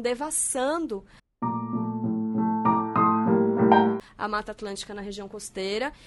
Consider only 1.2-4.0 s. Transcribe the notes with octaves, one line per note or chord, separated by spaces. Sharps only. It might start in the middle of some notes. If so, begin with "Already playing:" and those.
A#2 A3 A#5 D6
A#2 A3
A2 A3
A2 A3
A2 A3 A#5 D6
A2 A3 C6 D#6
A2 G3 A#3
A2 G3 A#3
G5 A#5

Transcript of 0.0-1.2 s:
devassando